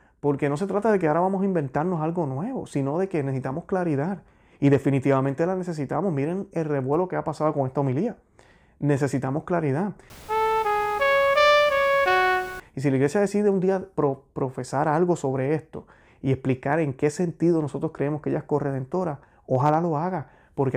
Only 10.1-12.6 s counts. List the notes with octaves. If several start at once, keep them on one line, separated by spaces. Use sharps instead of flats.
A4
G#4
C#5
D5
C#5
F#4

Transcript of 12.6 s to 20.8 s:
Y si la iglesia decide un día profesar algo sobre esto y explicar en qué sentido nosotros creemos que ella es corredentora, ojalá lo haga, porque